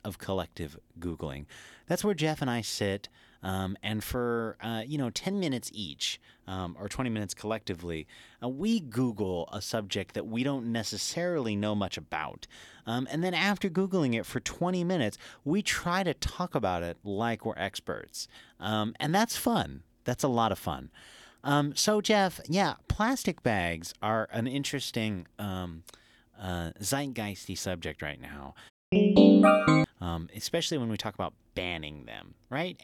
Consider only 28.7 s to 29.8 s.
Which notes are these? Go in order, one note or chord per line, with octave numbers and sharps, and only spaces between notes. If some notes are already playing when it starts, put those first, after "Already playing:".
F#3 G#3
G3 A3 B3 C4 D4
D#5 G5 D6 D#6 F6
D#3 C4 C5 C#7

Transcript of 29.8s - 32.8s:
um, especially when we talk about banning them, right?